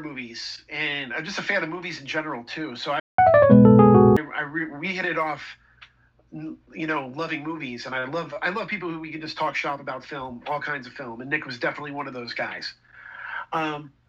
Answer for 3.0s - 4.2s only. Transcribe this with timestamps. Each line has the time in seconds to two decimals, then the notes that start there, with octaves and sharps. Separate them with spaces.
3.18 F#5
3.27 E5
3.34 D5
3.42 C#5
3.49 B2 G#3 B3 B4
3.65 A4
3.79 G#4
3.95 F#4